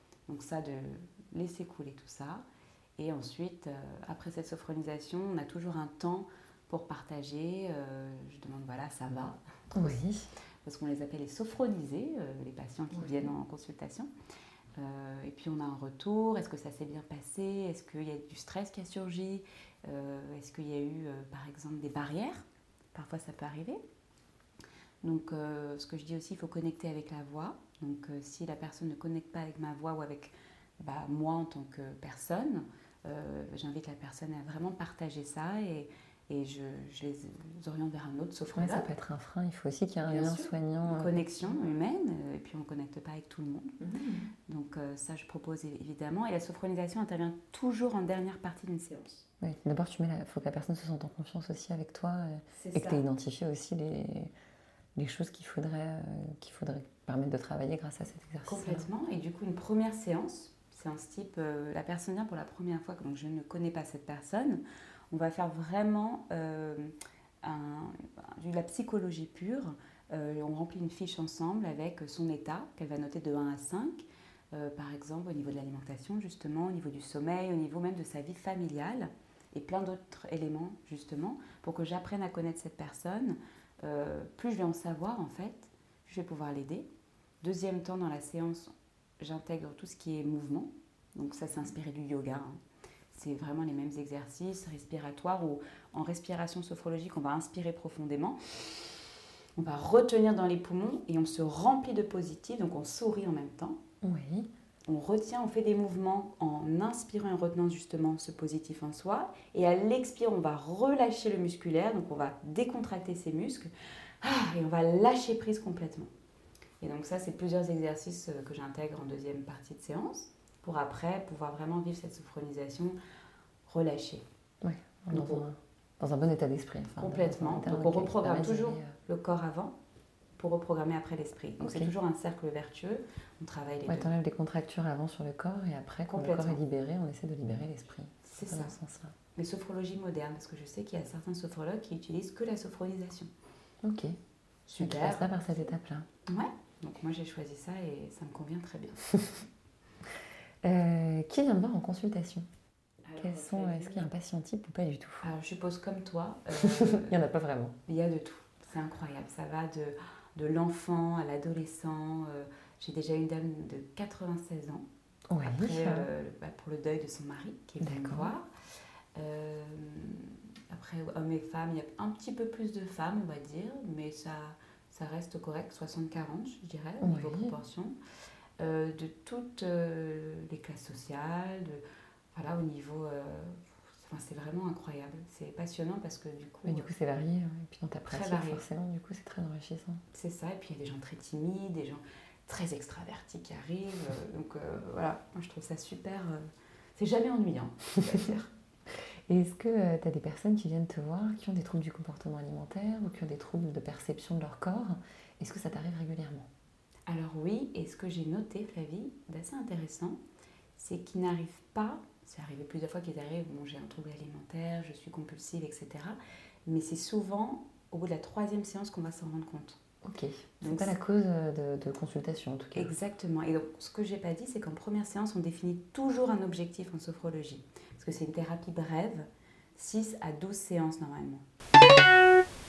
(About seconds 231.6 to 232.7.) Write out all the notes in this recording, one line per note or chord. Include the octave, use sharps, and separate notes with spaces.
A5
B4
C#5
F#4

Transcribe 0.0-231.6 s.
Donc ça, de laisser couler tout ça. Et ensuite, après cette sophronisation, on a toujours un temps pour partager. je demande, voilà, ça va. Oui parce qu'on les appelle les sophronisés, euh, les patients qui viennent en consultation. Euh, et puis on a un retour, est-ce que ça s'est bien passé? Est-ce qu'il y a du stress qui a surgi? Euh, Est-ce qu'il y a eu par exemple des barrières? Parfois ça peut arriver. Donc ce que je dis aussi, il faut connecter avec la voix. Donc si la personne ne connecte pas avec ma voix ou avec bah, moi en tant que personne, j'invite la personne à vraiment partager ça et je, les oriente vers un autre sophrologue. ça peut être un frein, il faut aussi qu'il y ait un lien soignant. Une euh, connexion humaine, euh, et puis on ne connecte pas avec tout le monde. Mhm. Donc euh, ça, je propose évidemment. Et la sophronisation intervient toujours en dernière partie d'une séance. Oui, d'abord, il faut que la personne se sente en confiance aussi avec toi et que tu aies identifié aussi les, les choses qu'il faudrait, qu'il faudrait permettre de travailler grâce à cet exercice. Complètement. Et du coup, une première séance, séance type, la personne vient pour la première fois, donc je ne connais pas cette personne on va faire vraiment euh, la psychologie pure. Euh, on remplit une fiche ensemble avec son état, qu'elle va noter de 1 à 5. Euh, par exemple, au niveau de l'alimentation, justement, au niveau du sommeil, au niveau même de sa vie familiale, et plein d'autres éléments, justement, pour que j'apprenne à connaître cette personne. plus je vais en savoir, en fait, je vais pouvoir l'aider. Deuxième temps, dans la séance, j'intègre tout ce qui est mouvement. Donc ça, c'est inspiré du yoga. Hein c'est vraiment les mêmes exercices respiratoires où en respiration sophrologique, on va inspirer profondément. On va retenir dans les poumons et on se remplit de positif, donc on sourit en même temps. Oui. On retient, on fait des mouvements en inspirant et en retenant justement ce positif en soi. Et à l'expire, on va relâcher le musculaire, donc on va décontracter ses muscles ah, et on va lâcher prise complètement. Et donc ça, c'est plusieurs exercices euh, que j'intègre en deuxième partie de séance pour après pouvoir vraiment vivre cette sophronisation relâchée. Oui, dans, un, bon état d'esprit. complètement. Donc on reprogramme toujours euh, le corps avant pour reprogrammer après l'esprit. Donc c'est toujours un cercle vertueux. On travaille les ouais, enlèves des contractures avant sur le corps et après, quand le corps est libéré, on essaie de libérer l'esprit. C'est ça. sens-là. Mais sophrologie moderne, parce que je sais qu'il y a certains sophrologues qui utilisent que la sophronisation. Ok. Super. Tu ça par cette étape-là. Ouais. Donc moi j'ai choisi ça et ça me convient très bien. Euh, qui vient me voir en consultation Quels sont, Est-ce qu'il y a un patient type ou pas du tout Alors, je suppose comme toi. Euh, il n'y en a pas vraiment. Il y a de tout. C'est incroyable. Ça va de, de l'enfant à l'adolescent. Euh, j'ai déjà une dame de 96 ans. Ouais, après, bah, pour le deuil de son mari qui est venu me voir. après, hommes et femmes, il y a un petit peu plus de femmes, on va dire, mais ça, ça reste correct, 60-40, je dirais, au niveau proportion. Euh, de toutes euh, les classes sociales, de, voilà, au niveau... Euh, enfin, c'est vraiment incroyable. C'est passionnant parce que du coup... Mais du coup, c'est varié. Hein. Et puis dans ta pratique, forcément, du coup, c'est très enrichissant. C'est ça. Et puis, il y a des gens très timides, des gens très extravertis qui arrivent. donc, voilà, moi, je trouve ça super... c'est jamais ennuyant, dire. Et est-ce que tu as des personnes qui viennent te voir, qui ont des troubles du comportement alimentaire ou qui ont des troubles de perception de leur corps? Est-ce que ça t'arrive régulièrement? Alors oui, et ce que j'ai noté, Flavie, d'assez intéressant, c'est qu'ils n'arrivent pas, c'est arrivé plusieurs fois qu'ils arrivent, bon j'ai un trouble alimentaire, je suis compulsive, etc. Mais c'est souvent au bout de la troisième séance qu'on va s'en rendre compte. Ok. C'est pas la cause de, de, consultation en tout cas. Exactement. Et donc, ce que j'ai pas dit, c'est qu'en première séance, on définit toujours un objectif en sophrologie. Parce que c'est une thérapie brève, 6 à 12 séances normalement,